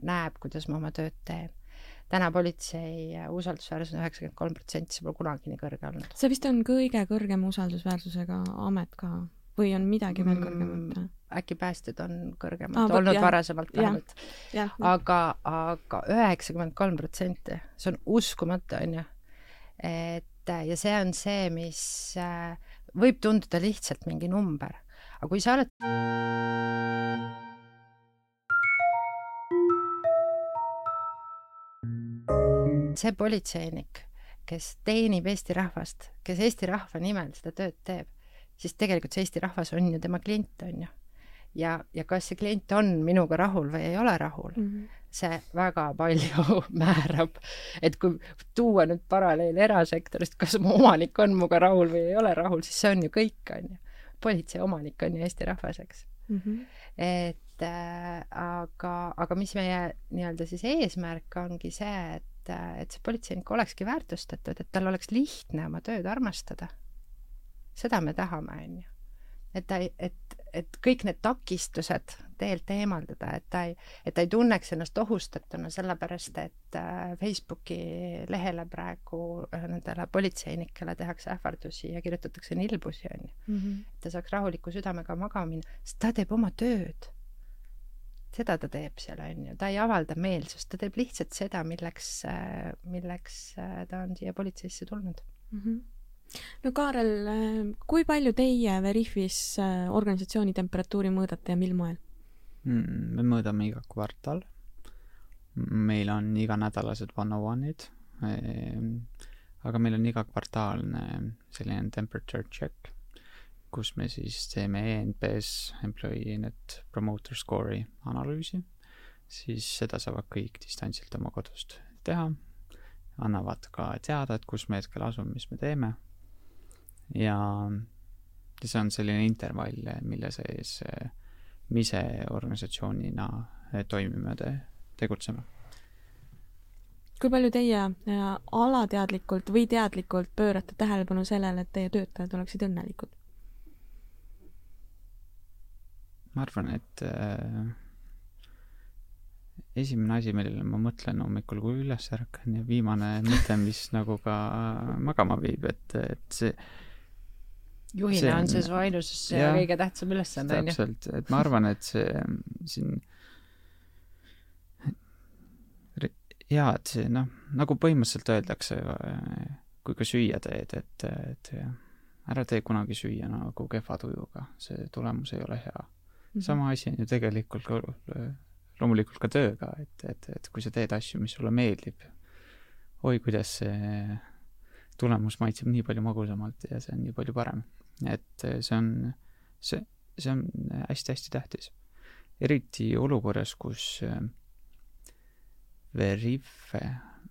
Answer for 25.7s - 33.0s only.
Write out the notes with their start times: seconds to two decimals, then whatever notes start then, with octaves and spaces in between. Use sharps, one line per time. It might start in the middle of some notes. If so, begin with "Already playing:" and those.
25.82 A#2 A#4 G5
28.50 F6
28.63 C#7
28.80 F5
28.93 A#5
29.51 F4
29.70 E6
30.04 E5
30.55 A#5
30.86 E6
31.83 A#2
32.28 C2 C#3 G#4 C5 D5 D#5
32.66 D3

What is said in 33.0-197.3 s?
see politseinik, kes teenib Eesti rahvast, kes Eesti rahva nimel seda tööd teeb, siis tegelikult see Eesti rahvas on ju tema klient, on ju. ja, ja kas see klient on minuga rahul või ei ole rahul mm, -hmm. see väga palju määrab. et kui tuua nüüd paralleel erasektorist, kas mu omanik on minuga rahul või ei ole rahul, siis see on ju kõik, on ju. politsei omanik on ju Eesti rahvas, eks mm. -hmm. et äh, aga, aga mis meie nii-öelda siis eesmärk ongi see, et, et see politseinik olekski väärtustatud, et tal oleks lihtne oma tööd armastada seda me tahame, on ju. et ta et, et kõik need takistused teelt eemaldada, et ta ei, et ta ei tunneks ennast ohustatuna, sellepärast et äh, Facebooki lehele praegu äh, nendele politseinikele tehakse ähvardusi ja kirjutatakse nilbusi, on ju. Mhm. et ta saaks rahuliku südamega magama minna, sest ta teeb oma tööd seda ta teeb seal, on ju, ta ei avalda meelsust, ta teeb lihtsalt seda, milleks, äh, milleks ta on siia politseisse tulnud mm. -hmm no Kaarel, kui palju teie Veriffis äh, organisatsiooni temperatuuri mõõdate ja mil moel mm,? me mõõdame iga kvartal. meil on iganädalased one-on-one'id, ehm, aga meil on igakvartaalne selline temperature check, kus me siis teeme ENP-s Employee Net Promoter Score'i analüüsi, siis seda saavad kõik distantsilt oma kodust teha, annavad ka teada, et kus me hetkel asume, mis me teeme ja, see on selline intervall, mille sees me ise organisatsioonina toimime, tegutseme. kui palju teie äh, alateadlikult või teadlikult pöörate tähelepanu sellele, et teie töötajad oleksid õnnelikud? ma arvan, et äh, esimene asi, millele ma mõtlen hommikul, kui üles ärkan ja viimane mõte, mis nagu ka magama viib, et, et see juhina see, on see su ainus ja, kõige tähtsam ülesanne, on ju. täpselt, et ma arvan, et see siin jaa, et see noh, nagu põhimõtteliselt öeldakse, kui ka süüa teed, et, et ära tee kunagi süüa nagu kehva tujuga, see tulemus ei ole hea mm. -hmm. sama asi on ju tegelikult ka loomulikult ka tööga, et, et, et kui sa teed asju, mis sulle meeldib, oi, kuidas see tulemus maitseb nii palju magusamalt ja see on nii palju parem et äh, see on, see, see on hästi-hästi tähtis. eriti olukorras, kus äh, Verife